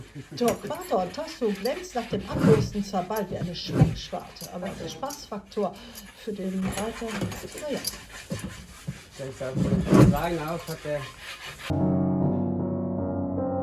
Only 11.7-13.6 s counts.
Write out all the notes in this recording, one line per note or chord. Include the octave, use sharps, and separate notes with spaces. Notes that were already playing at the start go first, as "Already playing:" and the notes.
Already playing: F#1 F#2 D#3
F#3
G1
F#3
F#2
C4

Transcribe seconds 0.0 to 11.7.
Torquator Tasso glänzt nach dem Ablösen zwar bald wie eine Speckschwarte, aber der Spaßfaktor für den Reiter, naja, Der ist auch von klein auf, hat er